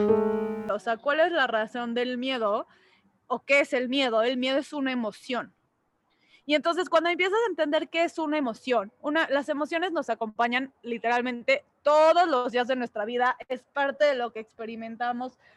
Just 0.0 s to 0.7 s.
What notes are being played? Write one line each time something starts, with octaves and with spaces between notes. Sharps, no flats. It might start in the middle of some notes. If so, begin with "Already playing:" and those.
Already playing: G#3
A3